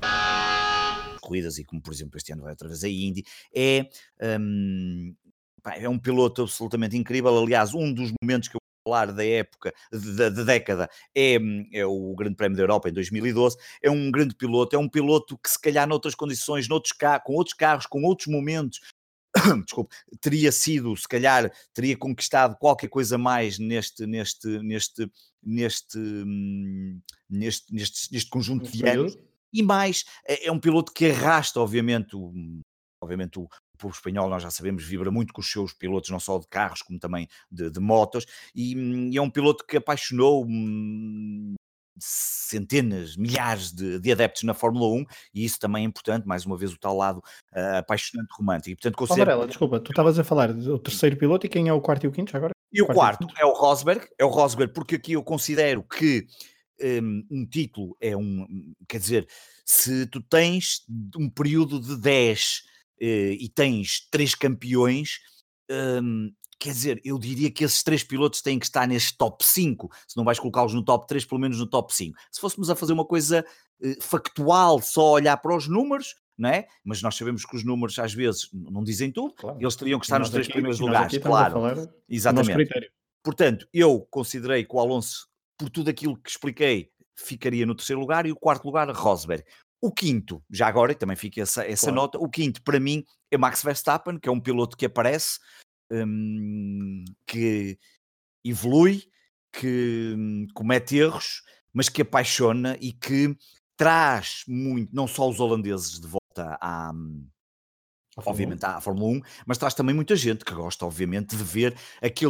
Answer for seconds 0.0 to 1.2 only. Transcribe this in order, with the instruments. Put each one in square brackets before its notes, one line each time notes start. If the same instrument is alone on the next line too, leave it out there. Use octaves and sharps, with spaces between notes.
[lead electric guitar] G#4 F#5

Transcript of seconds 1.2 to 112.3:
corridas e como por exemplo este ano vai outra vez a Indy, é, um, é um piloto absolutamente incrível, aliás um dos momentos que eu falar da época, da, da, década, é, é o Grande Prémio da Europa em 2012. É um grande piloto, é um piloto que, se calhar, noutras condições, noutros com outros carros, com outros momentos, desculpe, teria sido, se calhar, teria conquistado qualquer coisa mais neste, neste, neste, neste, neste, neste, neste conjunto de anos. E mais, é, é um piloto que arrasta, obviamente, o, obviamente o, o povo espanhol, nós já sabemos, vibra muito com os seus pilotos, não só de carros, como também de, de motos, e, e, é um piloto que apaixonou hum, centenas, milhares de, de, adeptos na Fórmula 1 e isso também é importante, mais uma vez o tal lado uh, apaixonante romântico. E, portanto, considero... Desculpa, tu estavas a falar do terceiro piloto e quem é o quarto e o quinto agora? E o quarto, quarto é o Rosberg, é o Rosberg porque aqui eu considero que um, um, título é um, quer dizer, se tu tens um período de 10 uh, e tens três campeões, um, quer dizer, eu diria que esses três pilotos têm que estar neste top 5, se não vais colocá-los no top 3, pelo menos no top 5. Se fôssemos a fazer uma coisa uh, factual, só olhar para os números, não é? Mas nós sabemos que os números às vezes não dizem tudo, claro. eles teriam que estar nos três aqui, primeiros lugares, claro. Exatamente. Portanto, eu considerei que o Alonso, por tudo aquilo que expliquei, ficaria no terceiro lugar e o quarto lugar, Rosberg. O quinto, já agora, também fica essa, essa claro. nota, o quinto para mim é Max Verstappen, que é um piloto que aparece, um, que evolui, que um, comete erros, mas que apaixona e que traz muito, não só os holandeses de volta à, obviamente à Fórmula 1, mas traz também muita gente que gosta, obviamente, de ver aquele